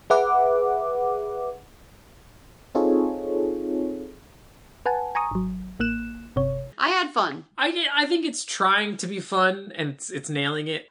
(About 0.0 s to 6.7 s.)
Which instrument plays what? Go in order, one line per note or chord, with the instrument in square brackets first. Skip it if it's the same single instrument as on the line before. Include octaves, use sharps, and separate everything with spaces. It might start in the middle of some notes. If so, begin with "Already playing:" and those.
[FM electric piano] G#4 B4 E5 F#5 D6
C4 D#4 F4 G#4 A4 C#5
[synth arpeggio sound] B4 F#5 G#5 A5
G#5 A#5 C#6 D#6
G#1 F#3
A1 A#3 F#6 E7
G1 C3 C#5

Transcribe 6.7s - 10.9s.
I had fun. I I think it's trying to be fun and it's, it's nailing it.